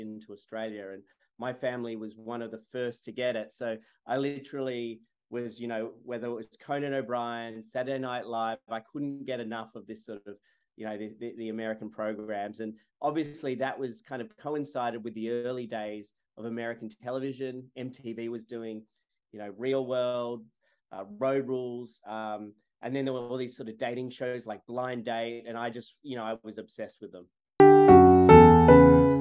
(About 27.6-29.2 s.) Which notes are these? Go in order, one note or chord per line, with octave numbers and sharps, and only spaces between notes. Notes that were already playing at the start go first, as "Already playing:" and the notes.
Already playing: D3 G4
F#2 F#4
E2 A4
C#3 B4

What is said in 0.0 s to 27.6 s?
into Australia. And my family was one of the first to get it. So I literally was, you know, whether it was Conan O'Brien, Saturday Night Live, I couldn't get enough of this sort of, you know, the, the, the American programs. And obviously that was kind of coincided with the early days of American television. MTV was doing you know, Real World, uh, Road Rules. Um, and then there were all these sort of dating shows like Blind Date. And I just, you know, I was obsessed with them.